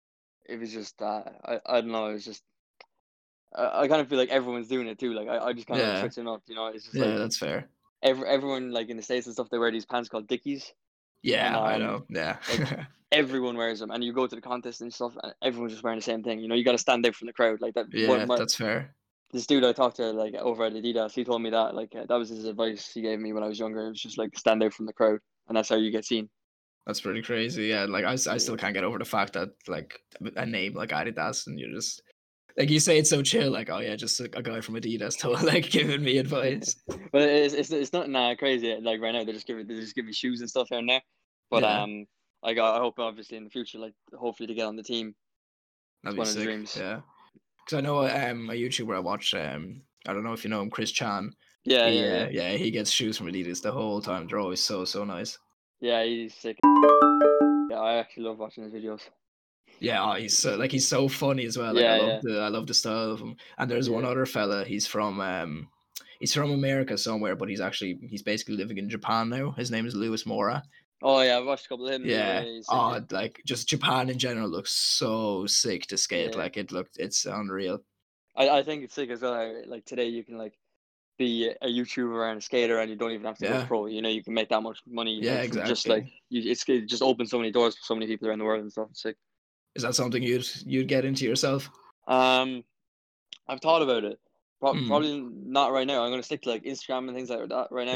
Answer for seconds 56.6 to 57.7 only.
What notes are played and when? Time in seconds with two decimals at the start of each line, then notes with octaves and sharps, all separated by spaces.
56.63 D4 B5
56.76 C6
56.83 A4 D5
56.89 D6
57.02 D4 E6
57.21 A4 D5
57.41 D4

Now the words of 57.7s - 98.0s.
I actually love watching his videos. Yeah, oh, he's so like he's so funny as well. Like I Yeah, love the I love the style of him. And there's one other fella. He's from um he's from America somewhere, but he's actually he's basically living in Japan now. His name is Louis Mora. Oh yeah, I've watched a couple of him. Yeah. sick, Oh, like just Japan in general looks so sick to skate. Yeah. Like it looked it's unreal. I, I think it's sick as well. Like today, you can like be a YouTuber and a skater, and you don't even have to Yeah. go pro. You know, you can make that much money. Yeah, from Just like you, it's it just opens so many doors for so many people around the world and stuff. It's sick. Is that something you'd you'd get into yourself? Um, I've thought about it. Pro- Hmm. Probably not right now. I'm gonna stick to like Instagram and things like that right now.